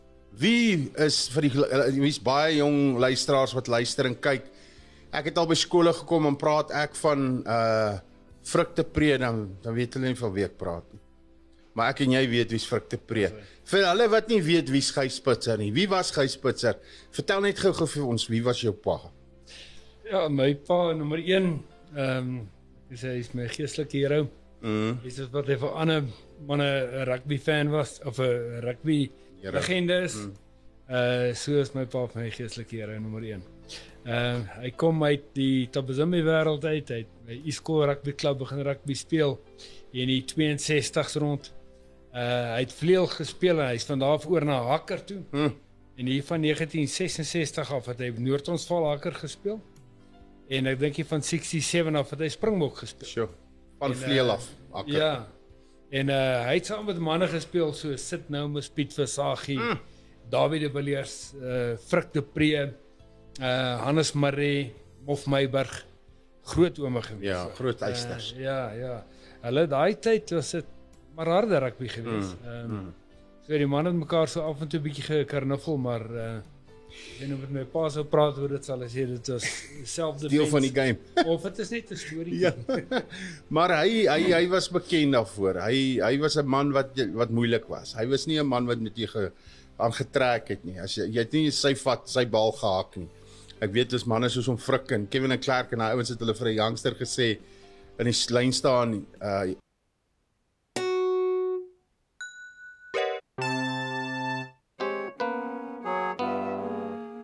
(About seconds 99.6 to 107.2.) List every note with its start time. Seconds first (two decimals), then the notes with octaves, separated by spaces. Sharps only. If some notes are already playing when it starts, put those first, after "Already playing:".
100.76 F#4
102.21 F#6
102.94 G4 A#4 B4 C#5 D#5 F#5
103.38 C3 A5
104.80 G#3 C4 G4 C#5
105.20 A#3 B3 C#4 B4
105.85 F#3 G#4 C#5
106.19 G2 B3 F4 E5
106.60 A#3 G#4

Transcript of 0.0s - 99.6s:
wie is vir die wie's baie jong luisteraars wat luister en kyk. Ek het al by skole gekom en praat ek van uh vrugtepree dan dan weet hulle nie van wie ek praat nie. Maar ek en jy weet wie's vrugtepree. Vir hulle wat nie weet wie's Gys Spitzer nie. Wie was Gys Spitzer? Vertel net gou-gou vir ons wie was jou pa? Ja, my pa nommer 1, ehm um, is hy is my geestelike hero. Mm. Dis is wat hy vir ander manne 'n rugby fan was of 'n rugby Hero. legende is. Mm. Uh so is my pa vir my geestelike hero nommer 1. Ehm uh, hy kom uit die Tabazimbi wêreld uit. Hy het by Isco rugby klub begin rugby speel in die 62s rond. Uh hy het vleuel gespeel en hy's van daar af oor na hakker toe. Mm. En hier van 1966 af het hy Noord-Transvaal hakker gespeel. En ek dink hier van 67 af het hy Springbok gespeel. Sjoe. Van En, vleuel uh, af. Akker. Ja. En uh hy het saam met manne gespeel so Sit Nou met Piet Versagie, mm. David de Villiers, uh Frikte Pre, uh Hannes Maree, Mof Meyburg, groot oome gewees. Ja, groot eisters. Uh, ja, ja. Hulle daai tyd was dit maar harde rugby gewees. Mm, Ehm um, so die manne het mekaar so af en toe 'n bietjie gekarnuffel, maar uh en op met my pa sou praat oor dit sal as jy dit was selfde Deel van die game. of dit is net 'n storie. Ja. maar hy hy hy was bekend daarvoor. Hy hy was 'n man wat wat moeilik was. Hy was nie 'n man wat met jy ge, aangetrek het nie. As jy jy het nie sy vat sy bal gehak nie. Ek weet dis manne soos om Frik en Kevin en Clark en daai ouens het hulle vir 'n youngster gesê in die lyn staan, uh